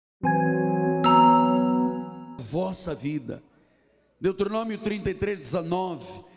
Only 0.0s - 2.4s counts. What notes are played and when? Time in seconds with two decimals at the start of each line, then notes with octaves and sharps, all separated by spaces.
0.23 E3 F#3 C4 G#5 G#6
1.04 B3 A#5 E6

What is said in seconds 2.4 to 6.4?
vossa vida. Deuteronômio 33, 19